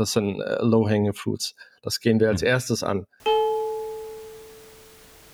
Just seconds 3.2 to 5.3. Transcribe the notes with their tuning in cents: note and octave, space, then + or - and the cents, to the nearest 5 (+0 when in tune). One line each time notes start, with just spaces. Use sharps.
A4 +0 G#5 +45